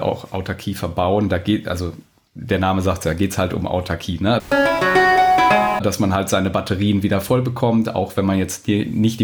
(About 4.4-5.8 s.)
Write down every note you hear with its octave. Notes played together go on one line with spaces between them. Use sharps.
C#4
E4
F#3
F#4
F#5
E4
G#3